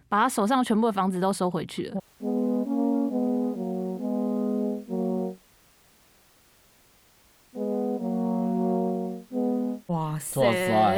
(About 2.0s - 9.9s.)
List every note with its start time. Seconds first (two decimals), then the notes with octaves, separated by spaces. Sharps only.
2.21 G#3 B3
2.66 A#3 C#4
3.10 G#3 B3
3.54 F#3 A#3
3.99 G#3 B3
4.88 F#3 A#3
7.55 G#3 B3
7.99 F#3 A#3
9.33 G#3 B3